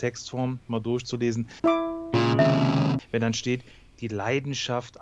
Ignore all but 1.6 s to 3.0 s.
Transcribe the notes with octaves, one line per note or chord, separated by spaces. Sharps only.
E4 E5 D6
A#2 C#3 G#3 F4
D#2 C3 E5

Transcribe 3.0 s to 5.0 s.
wenn dann steht, die Leidenschaft